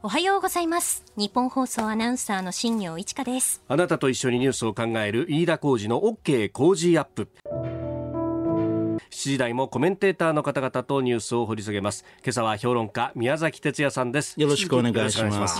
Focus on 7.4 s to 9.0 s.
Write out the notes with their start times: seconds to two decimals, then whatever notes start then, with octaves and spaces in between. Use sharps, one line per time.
7.46 D5
7.51 E2 B2 E4 E5
7.83 D4 D5
8.14 E4 E5
8.44 A2 E3 E4 E5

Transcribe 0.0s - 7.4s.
おはようございます。日本放送アナウンサーの新業一華です。あなたと一緒にニュースを考える飯田浩二の OK 工事アップ。